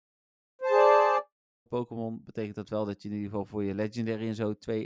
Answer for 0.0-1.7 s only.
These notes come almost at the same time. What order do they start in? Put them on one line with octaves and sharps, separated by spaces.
C5 A5 G#4 D5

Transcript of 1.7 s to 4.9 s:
Pokémon, betekent dat wel dat je in ieder geval voor je Legendary en zo twee